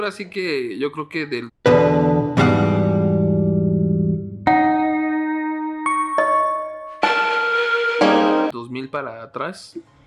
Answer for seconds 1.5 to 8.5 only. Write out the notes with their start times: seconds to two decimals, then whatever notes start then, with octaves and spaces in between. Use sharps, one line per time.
1.66 E2 B2 D3 B4
2.37 E2 G#2 B2 G3 F5 F#5
4.47 D#4 F#5
5.86 C#6
6.18 D#5
7.03 A#4 A5 F6
8.01 G3 A#3 C4 C#4 D#4 G#4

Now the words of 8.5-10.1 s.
2000 para atrás